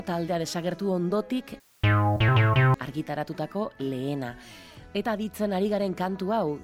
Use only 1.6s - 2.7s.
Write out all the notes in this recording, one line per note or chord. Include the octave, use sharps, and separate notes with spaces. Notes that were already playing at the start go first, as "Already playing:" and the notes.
G#2
A2
C3
A2
C3